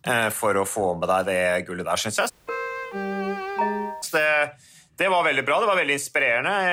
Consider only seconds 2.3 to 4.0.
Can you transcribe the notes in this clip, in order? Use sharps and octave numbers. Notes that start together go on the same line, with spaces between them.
A#4 C5
G3 G4
G#3 D#5 A#5